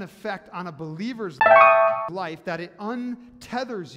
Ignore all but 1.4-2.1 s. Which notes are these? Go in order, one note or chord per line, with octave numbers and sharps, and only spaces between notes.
E5 G5 A5 C#6 D#6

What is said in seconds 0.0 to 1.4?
effect on a believer's